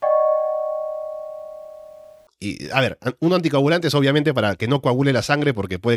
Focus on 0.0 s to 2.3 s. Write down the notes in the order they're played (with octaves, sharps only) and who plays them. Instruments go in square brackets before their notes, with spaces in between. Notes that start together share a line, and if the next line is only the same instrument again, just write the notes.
[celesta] D5 D#5 F#5 G5 C#6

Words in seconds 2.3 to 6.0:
Y, a ver, un anticoagulante es obviamente para que no coagule la sangre, porque puede